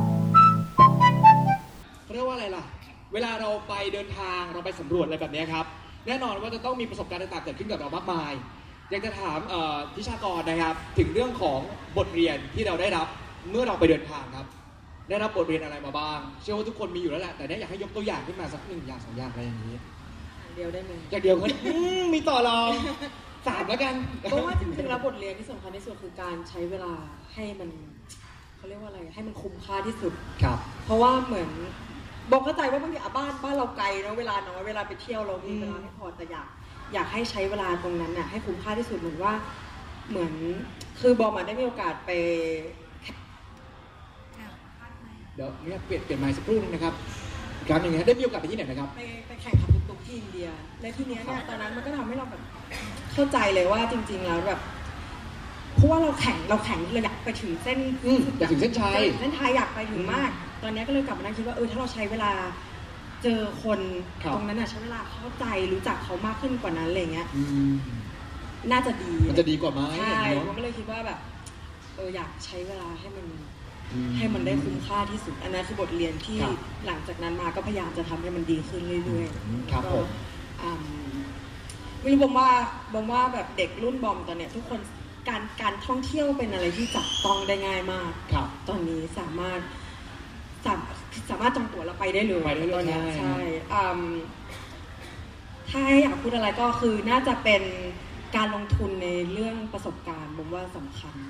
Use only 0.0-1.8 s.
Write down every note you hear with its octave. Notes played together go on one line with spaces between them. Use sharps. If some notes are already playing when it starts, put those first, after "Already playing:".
Already playing: A2 E3 G3
E6
C3 E3 G3 C6
B5
A5
G5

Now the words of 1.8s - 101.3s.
เขาเรียกว่าอะไรล่ะเวลาเราไปเดินทางเราไปสำรวจอะไรแบบเนี้ยครับแน่นอนว่าจะต้องมีประสบการณ์ต่างๆเกิดขึ้นกับเรามากมายอยากจะถามเอ่อทิชากรนะครับ ถึงเรื่องของบทเรียนที่เราได้รับเมื่อเราไปเดินทางครับได้รับบทเรียนอะไรมาบ้าง เชื่อว่าทุกคนมีอยู่แล้วแหละแต่เนี่ยอยากให้ยกตัวอย่างขึ้นมาสักหนึ่งอย่างสองอย่างอะไรอย่างนี้เดียวได้ไหมอย่างเดียวก็อืมมีต่อรองสามแล้วกันเพราะว่าจริงๆแล้วบทเรียนที่สำคัญที่สุดคือการใช้เวลาให้มันเขาเรียกว่าอะไรให้มันคุ้มค่าที่สุดครับ เพราะว่าเหมือนบอกเข้าใจว่าบางทีอะบ้านบ้านเราไกลเนาะเวลาน้อยเวลาไปเที่ยวเรามีเวลาไม่พอแต่อยากอยากให้ใช้เวลาตรงนั้นน่ะให้คุ้มค่าที่สุดเหมือนว่าเหมือนคือบอมมาได้มีโอกาสไปเดี๋ยวเนี่ยเปลี่ยนเปลี่ยนไมค์สักครู่นึงนะครับอีกครั้งหนึงนะได้มีโอกาสไปที่ไหนนะครับ ไปไปแข่งขับตุ๊กๆที่อินเดียและทีเนี้ยเนี่ยตอนนั้นมันก็ทำให้เราแบบเข้าใจเลยว่าจริง ๆ แล้วแบบเพราะว่าเราแข่งเราแข่งเราอยากไปถึงเส้นอยากถึงเส้นชัยเส้นชัยอยากไปถึงมากตอนเนี้ยก็เลยกลับมานั่งคิดว่าเออถ้าเราใช้เวลาเจอคนครับ ตรงนั้นอะใช้เวลาเข้าใจรู้จักเขามากขึ้นกว่านั้นอะไรเงี้ยน่าจะดีมันจะดีกว่าไหมใช่เนอะผมก็เลยคิดว่าแบบเอออยากใช้เวลาให้มันให้มันได้คุ้มค่าที่สุด อันนั้นคือบทเรียนที่ครับหลังจากนั้นมาก็พยายามจะทำให้มันดีขึ้นเรื่อยๆครับแล้วผก็มอืมไม่รู้บอมว่าบอมว่าแบบเด็กรุ่นบอมตอนเนี้ยทุกคนการการท่องเที่ยวเป็นอะไรที่จับต้องได้ง่ายมากครับ ตอนนี้สามารถสามสามารถจองตั๋วแล้วไปได้เลยไปได้เลยตอนเนี้ยใช่ใช่อืมถ้าให้อยากพูดอะไรก็คือน่าจะเป็นการลงทุนในเรื่องประสบการณ์ผมว่าสำคัญ